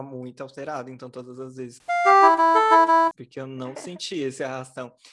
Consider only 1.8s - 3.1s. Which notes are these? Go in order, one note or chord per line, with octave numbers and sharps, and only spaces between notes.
F5
G4
E4
E4
A4
E4
E4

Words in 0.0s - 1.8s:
muito alterado, então, todas as vezes,